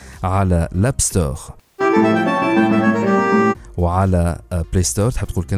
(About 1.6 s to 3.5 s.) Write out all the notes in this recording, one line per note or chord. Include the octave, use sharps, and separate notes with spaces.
E4 G4
A4
A2
E5
F3 G5
C#4 A5
E4 A5
A2 G5
A2 E5
C#5
A2
A#4
G3 G4
A#3
A2